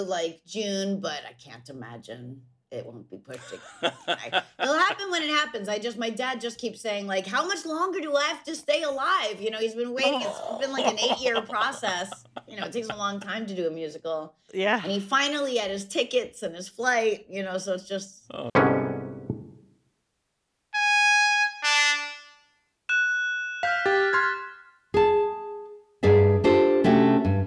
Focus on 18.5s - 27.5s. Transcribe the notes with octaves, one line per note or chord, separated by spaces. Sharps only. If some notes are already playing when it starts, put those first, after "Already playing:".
C2 G#2 D3 G3 B3 C#4
G#5
D4
F#6 E7
F5 F6 G6 B6
G4 A6
C6 F6 G#6
G#4 A5
G2 G#4 D5 E5
D4 F4 G4 A4 C5
C3 A3 C#4 D4 F#4 G4
G2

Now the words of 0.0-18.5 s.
like June, but I can't imagine it won't be pushed. It'll happen when it happens. I just, my dad just keeps saying, like, how much longer do I have to stay alive? You know, he's been waiting. It's oh. been like an eight year process. You know, it takes a long time to do a musical. Yeah. And he finally had his tickets and his flight, you know, so it's just. Oh,